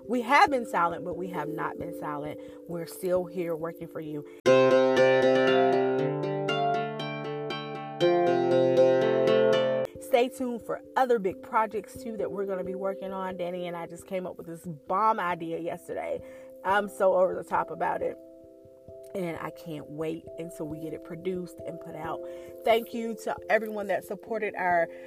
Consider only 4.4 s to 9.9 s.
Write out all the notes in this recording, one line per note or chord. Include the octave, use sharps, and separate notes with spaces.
C3 C5
C3
C3 D5
C3
D5
G3 F5
G3
D3
G3
A3 F5
A3
D3 G5
A3
A3 G5
A3
F3 G5
C3
C3
C3
A3
A3
A3 D5